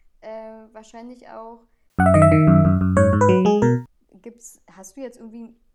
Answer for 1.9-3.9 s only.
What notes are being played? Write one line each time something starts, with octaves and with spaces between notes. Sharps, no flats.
F#2 F#5
E5
D#3 D#5
E5
D#3
F#2
F#2
F#2
G#2 C#5
G#2
B4
F#3
G#3 G#4
B2 A#4